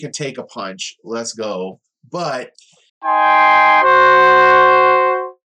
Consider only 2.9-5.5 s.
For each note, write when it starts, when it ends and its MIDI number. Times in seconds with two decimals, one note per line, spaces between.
3.05 3.82 63
3.05 3.82 79
3.05 3.82 80
3.05 3.82 84
3.83 5.28 66
3.83 5.28 72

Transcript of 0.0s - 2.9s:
can take a punch. Let's go. But